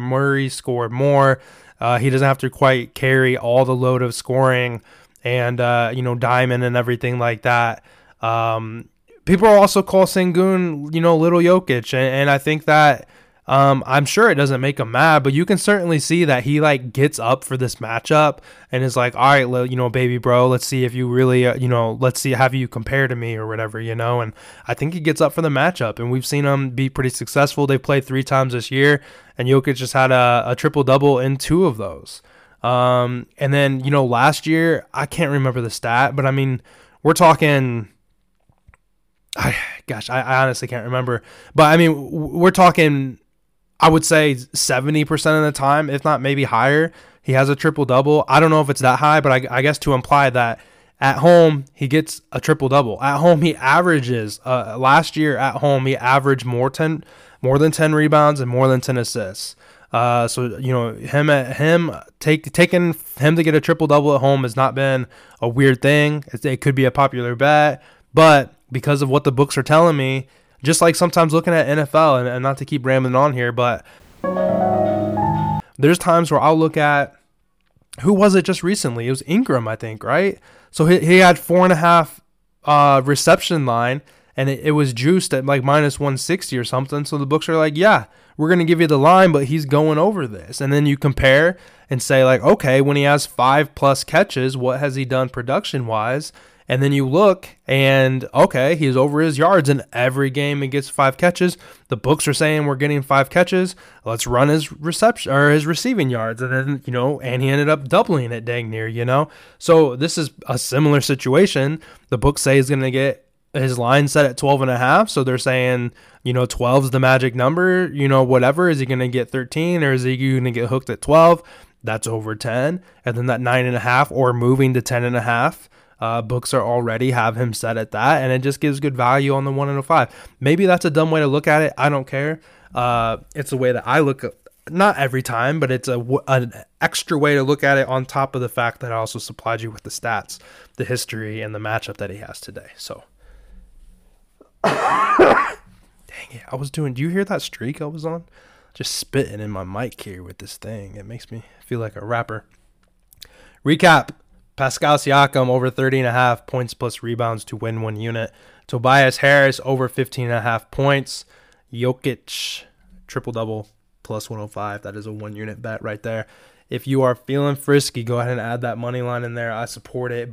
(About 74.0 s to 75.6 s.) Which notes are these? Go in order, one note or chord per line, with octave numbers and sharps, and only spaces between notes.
F#3 C#5
D#5
G#2 E5
F#5
E3 D#5
G#2
G#5
D#2 A5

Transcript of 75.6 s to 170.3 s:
there's times where I'll look at who was it just recently? It was Ingram, I think, right? So he, he had four and a half uh, reception line, and it, it was juiced at like minus 160 or something. So the books are like, yeah, we're going to give you the line, but he's going over this. And then you compare and say, like, okay, when he has five plus catches, what has he done production wise? And then you look and okay, he's over his yards in every game and gets five catches. The books are saying we're getting five catches. Let's run his reception or his receiving yards. And then, you know, and he ended up doubling it dang near, you know. So this is a similar situation. The books say he's gonna get his line set at 12 and a half so they're saying you know 12 is the magic number you know whatever is he going to get 13 or is he going to get hooked at 12 that's over 10 and then that nine and a half or moving to 10 and a half uh, books are already have him set at that, and it just gives good value on the one and a five. Maybe that's a dumb way to look at it. I don't care. Uh, it's the way that I look. Not every time, but it's a an extra way to look at it on top of the fact that I also supplied you with the stats, the history, and the matchup that he has today. So, dang it, I was doing. Do you hear that streak I was on? Just spitting in my mic here with this thing. It makes me feel like a rapper. Recap Pascal Siakam over 30 and a half points plus rebounds to win one unit. Tobias Harris over 15 and a half points. Jokic triple double plus 105. That is a one unit bet right there. If you are feeling frisky, go ahead and add that money line in there. I support it.